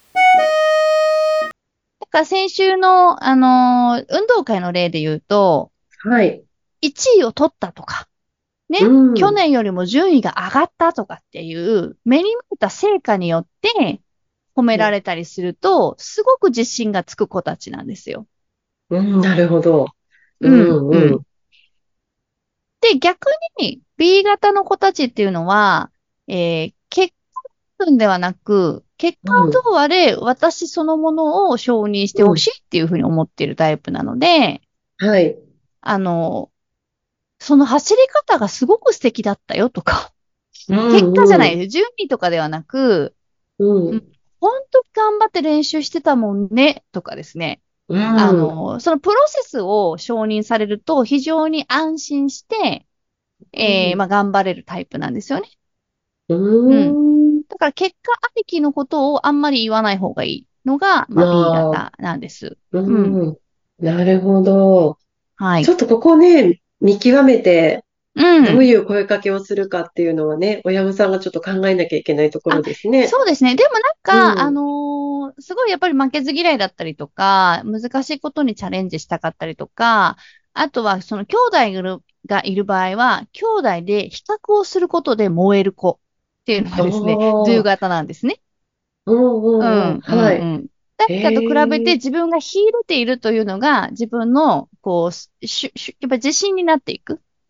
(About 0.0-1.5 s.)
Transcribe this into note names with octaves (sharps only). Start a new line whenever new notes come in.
F#5
D#5